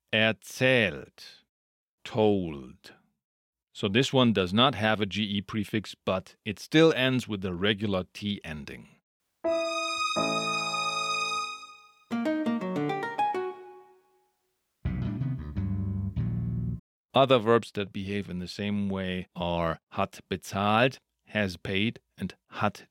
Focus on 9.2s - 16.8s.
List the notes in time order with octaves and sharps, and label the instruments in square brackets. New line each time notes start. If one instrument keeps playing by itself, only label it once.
[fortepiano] E4 E5 [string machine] D#6
[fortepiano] A1 E4 D#5
[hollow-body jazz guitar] A#3
D#4
A#3
F#3
D3
G4
A#4
G#5
F#4
[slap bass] F1 B1 G#2 C3
A2 G3 G#3 D4
C3 D#3 B3
D2
D2 G2 F#3
A#1 D#2 A#2 F#3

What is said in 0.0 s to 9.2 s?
erzählt, told. So this one does not have a GE prefix, but it still ends with the regular T ending.